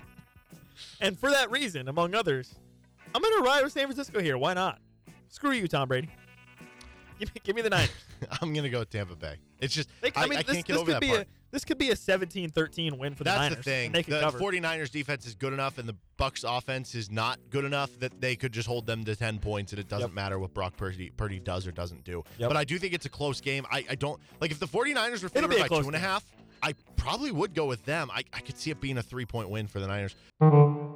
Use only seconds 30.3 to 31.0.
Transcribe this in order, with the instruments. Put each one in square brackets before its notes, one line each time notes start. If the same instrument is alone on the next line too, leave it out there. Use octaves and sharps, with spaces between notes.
[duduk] D#3
D3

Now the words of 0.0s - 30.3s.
And for that reason, among others, I'm going to ride with San Francisco here. Why not? Screw you, Tom Brady. Give me, give me the Niners. I'm going to go with Tampa Bay. It's just They, I, I, mean, I this, can't get over could that be part. a this could be a 17-13 win for the That's Niners. the thing. and They could The cover. 49ers defense is good enough, and the Bucks offense is not good enough that they could just hold them to 10 points, and it doesn't Yep. matter what Brock Purdy, Purdy does or doesn't do. Yep. But I do think it's a close game. I, I don't like if the 49ers were favored by two and a game. half. I probably would go with them. I, I could see it being a three point win for the Niners.